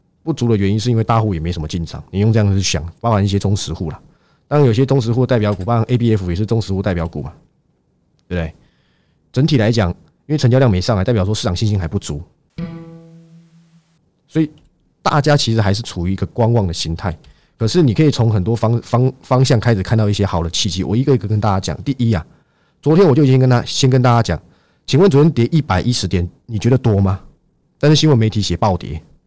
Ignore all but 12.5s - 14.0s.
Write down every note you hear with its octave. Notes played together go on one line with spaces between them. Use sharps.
E3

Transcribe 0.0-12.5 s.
不足的原因是因为大户也没什么进场。你用这样子去想，包含一些中实户了，当然有些中实户代表股，包含 A B F 也是中实户代表股嘛，对不对？整体来讲，因为成交量没上来，代表说市场信心还不足，